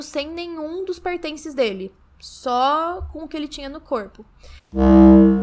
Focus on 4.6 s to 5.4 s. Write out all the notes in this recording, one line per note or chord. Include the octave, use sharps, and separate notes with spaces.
C2